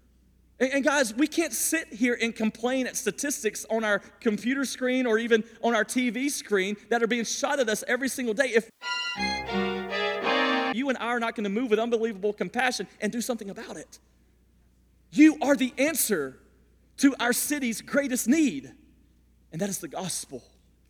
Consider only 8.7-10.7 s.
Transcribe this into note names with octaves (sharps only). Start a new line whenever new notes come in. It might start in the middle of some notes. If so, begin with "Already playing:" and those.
B5 F6
C2 G#5 C7
G3 F#4 A#4 F5
G#4 A#4 D5 E5
A#3 C4 D#4 C#5 D5 G#5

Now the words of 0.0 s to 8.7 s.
And, guys, we can't sit here and complain at statistics on our computer screen or even on our TV screen that are being shot at us every single day if